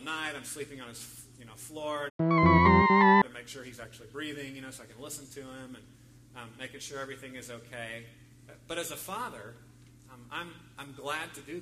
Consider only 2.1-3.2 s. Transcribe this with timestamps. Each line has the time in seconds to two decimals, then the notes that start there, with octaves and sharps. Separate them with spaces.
2.19 E3
2.31 C#6
2.38 C6
2.42 F2 B5 C#6
2.65 G3 A#5 C6
2.90 G3
3.01 A5 B5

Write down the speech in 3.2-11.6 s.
to make sure he's actually breathing, you know, so I can listen to him and um, making sure everything is okay. But as a father, um, I'm, I'm glad to do